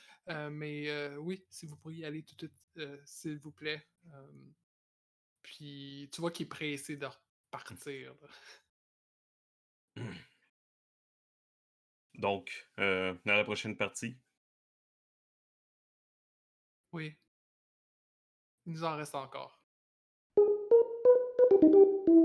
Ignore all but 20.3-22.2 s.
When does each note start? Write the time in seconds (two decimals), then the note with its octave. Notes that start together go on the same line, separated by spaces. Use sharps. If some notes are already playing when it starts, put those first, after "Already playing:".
20.37 G#4
20.71 A#4
21.05 B4
21.39 B4
21.51 G4
21.62 D#4
21.73 G4
22.07 E4